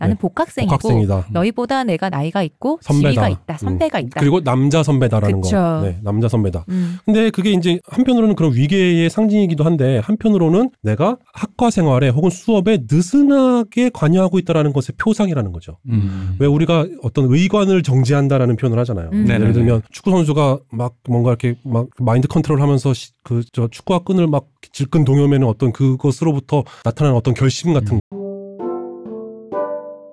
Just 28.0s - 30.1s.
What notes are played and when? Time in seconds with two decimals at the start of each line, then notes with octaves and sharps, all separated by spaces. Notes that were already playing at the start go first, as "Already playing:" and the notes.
28.12 G3
28.59 B3 F4 A4
29.06 A3
29.52 D4 G4 B4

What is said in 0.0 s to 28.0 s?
나는 네. 복학생이고 복학생이다. 너희보다 내가 나이가 있고 선배다. 지위가 있다, 선배가 음. 있다. 그리고 남자 선배다라는 그쵸. 거. 네, 남자 선배다. 음. 근데 그게 이제 한편으로는 그런 위계의 상징이기도 한데 한편으로는 내가 학과 생활에 혹은 수업에 느슨하게 관여하고 있다라는 것의 표상이라는 거죠. 음. 왜 우리가 어떤 의관을 정지한다라는 표현을 하잖아요. 음. 예를. 들면 축구 선수가 막 뭔가 이렇게 막 마인드 컨트롤하면서 그 저 축구화 끈을 막 질끈 동요매는 어떤 그것으로부터 나타나는 어떤 결심 같은 음.